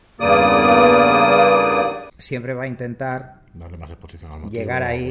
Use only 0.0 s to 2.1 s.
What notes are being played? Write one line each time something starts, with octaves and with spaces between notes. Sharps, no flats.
E2 G2 C#3 A#3 D5 D#6